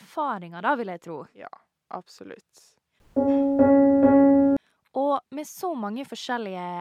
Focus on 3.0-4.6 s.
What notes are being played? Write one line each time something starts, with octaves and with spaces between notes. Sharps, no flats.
C#4
C#4
C#4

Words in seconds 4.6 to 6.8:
Og med så mange forskjellige